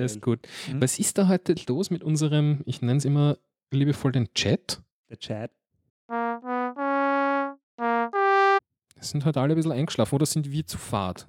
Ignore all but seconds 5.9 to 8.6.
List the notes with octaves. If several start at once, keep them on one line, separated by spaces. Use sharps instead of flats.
A#3
B3
C#4
A#3
G4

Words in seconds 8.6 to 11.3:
Sind heute alle ein bisschen eingeschlafen oder sind wir zu fad?